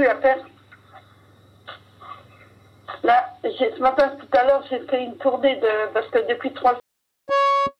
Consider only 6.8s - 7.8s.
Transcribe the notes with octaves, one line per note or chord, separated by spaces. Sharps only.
C#5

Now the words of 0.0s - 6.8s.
à faire. Là, ce matin, tout à l'heure, j'ai fait une tournée de, parce que depuis trois